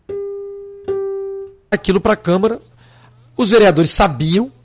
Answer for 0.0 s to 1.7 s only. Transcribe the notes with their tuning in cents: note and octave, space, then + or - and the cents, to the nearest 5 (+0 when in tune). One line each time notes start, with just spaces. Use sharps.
G4 +35
G4 -5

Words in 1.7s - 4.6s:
aquilo para a Câmara. Os vereadores sabiam,